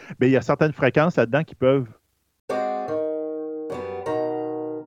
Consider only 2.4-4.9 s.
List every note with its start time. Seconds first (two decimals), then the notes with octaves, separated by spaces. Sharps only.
2.49 G#3 C4 F#4 G#4 D5
2.88 D#3
3.70 F#2 G3 B3
4.06 B2 D#3 A#5